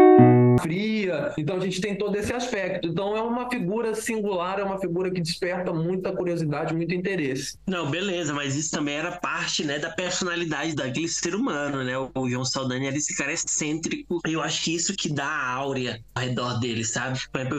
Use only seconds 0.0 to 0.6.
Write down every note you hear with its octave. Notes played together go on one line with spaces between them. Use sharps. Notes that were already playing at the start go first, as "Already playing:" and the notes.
Already playing: D#4 F#4
B2